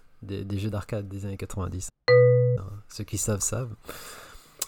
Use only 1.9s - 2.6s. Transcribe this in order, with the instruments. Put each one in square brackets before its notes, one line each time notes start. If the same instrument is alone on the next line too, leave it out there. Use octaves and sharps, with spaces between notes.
[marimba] B2 B4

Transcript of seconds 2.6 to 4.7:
hein. Ceux qui savent, savent.